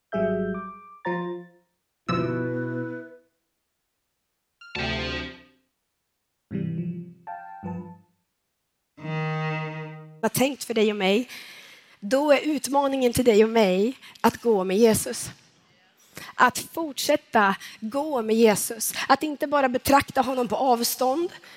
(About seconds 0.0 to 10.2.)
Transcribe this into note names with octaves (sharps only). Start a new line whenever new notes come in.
G#1 F#3 G3 G#4 E5 G6
D6
F3 F4 C5 A#5 A6
G1 B2 F3 E4 B4 E6
F6
D2 C3 C5 A5
G#2 C3 E3 G3
F3
F5 G5 A5
G2 F3 B4 A5
D#3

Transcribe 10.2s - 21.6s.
har tänkt för dig och mig, då är utmaningen till dig och mig att gå med Jesus. Att fortsätta gå med Jesus. Att inte bara betrakta honom på avstånd,